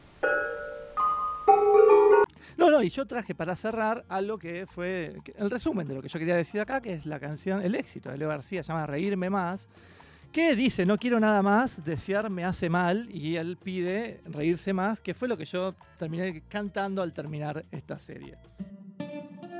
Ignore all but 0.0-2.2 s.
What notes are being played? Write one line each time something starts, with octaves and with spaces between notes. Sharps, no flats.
A#4 C5 D5
C6 D#6
G#4 A#4 G5
G#4 A4 B4
F4 G#4 A5 D6
G4 C5 A#5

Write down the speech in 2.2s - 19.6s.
No, no, y yo traje para cerrar algo que fue el resumen de lo que yo quería decir acá, que es la canción, el éxito de Leo García, llama Reírme Más, que dice, no quiero nada más, desear me hace mal, y él pide reírse más, que fue lo que yo terminé cantando al terminar esta serie.